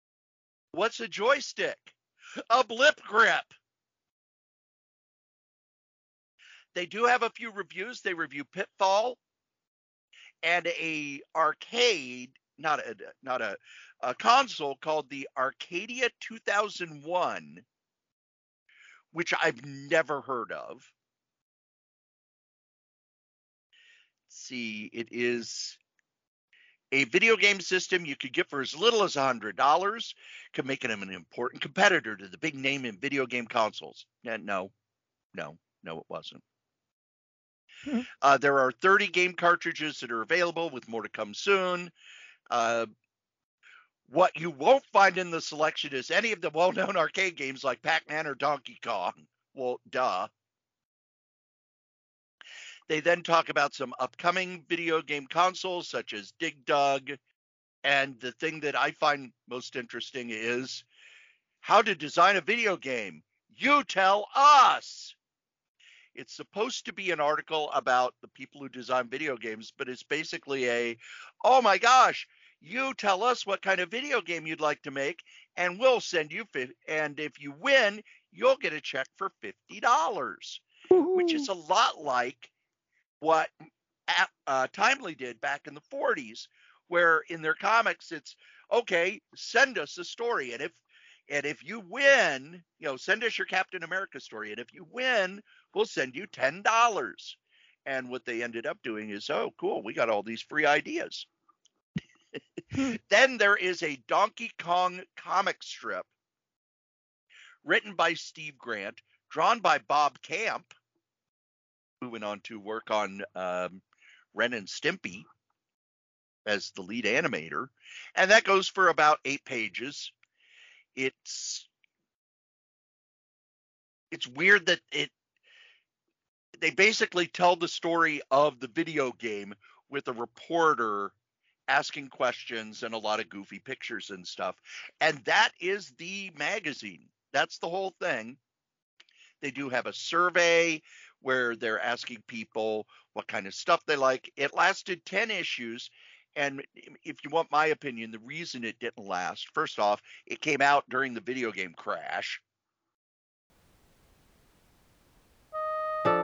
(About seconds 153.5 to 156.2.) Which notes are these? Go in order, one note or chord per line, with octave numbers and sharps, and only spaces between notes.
D#5
F3 D4 A4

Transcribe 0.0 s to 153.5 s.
What's a joystick? A blip grip. They do have a few reviews. They review Pitfall and a arcade not a not a, a console called the Arcadia 2001, which I've never heard of. Let's see, it is a video game system you could get for as little as $100, could make it an important competitor to the big name in video game consoles. No, no, no, no, it wasn't. Hmm. Uh, there are 30 game cartridges that are available, with more to come soon. Uh, what you won't find in the selection is any of the well-known arcade games like Pac-Man or Donkey Kong. Well, duh. They then talk about some upcoming video game consoles such as Dig Dug. And the thing that I find most interesting is how to design a video game. You tell us. It's supposed to be an article about the people who design video games, but it's basically a, oh my gosh, you tell us what kind of video game you'd like to make, and we'll send you. and if you win, you'll get a check for fifty dollars, which is a lot like what uh, Timely did back in the '40s, where in their comics it's okay, send us a story, and if and if you win, you know, send us your Captain America story, and if you win, we'll send you ten dollars. And what they ended up doing is, oh, cool, we got all these free ideas. Then there is a Donkey Kong comic strip written by Steve Grant, drawn by Bob Camp, who went on to work on um, Ren and Stimpy as the lead animator. And that goes for about eight pages. It's it's weird that it they basically tell the story of the video game with a reporter asking questions and a lot of goofy pictures and stuff. And that is the magazine. That's the whole thing. They do have a survey where they're asking people what kind of stuff they like. It lasted 10 issues. And if you want my opinion, the reason it didn't last, first off, it came out during the video game crash,